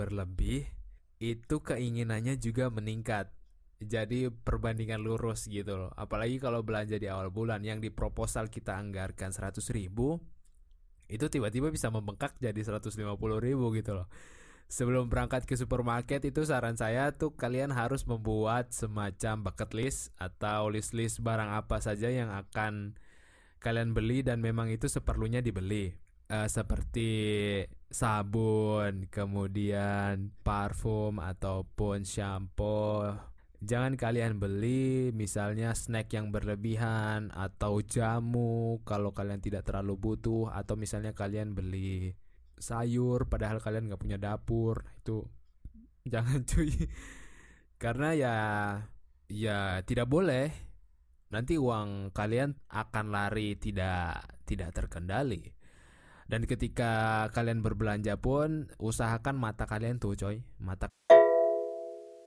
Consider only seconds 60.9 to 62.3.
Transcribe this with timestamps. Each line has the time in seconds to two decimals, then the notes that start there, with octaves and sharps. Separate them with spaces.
61.10 F4 G#4 B4 E5 F5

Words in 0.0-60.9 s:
berlebih itu keinginannya juga meningkat jadi perbandingan lurus gitu loh apalagi kalau belanja di awal bulan yang di proposal kita anggarkan 100 ribu itu tiba-tiba bisa membengkak jadi 150 ribu gitu loh sebelum berangkat ke supermarket itu saran saya tuh kalian harus membuat semacam bucket list atau list-list barang apa saja yang akan kalian beli dan memang itu seperlunya dibeli. Uh, seperti sabun, kemudian parfum ataupun shampoo. Jangan kalian beli misalnya snack yang berlebihan atau jamu kalau kalian tidak terlalu butuh atau misalnya kalian beli sayur padahal kalian nggak punya dapur itu jangan cuy. Karena ya ya tidak boleh. Nanti uang kalian akan lari tidak tidak terkendali. Dan ketika kalian berbelanja pun usahakan mata kalian tuh coy. Mata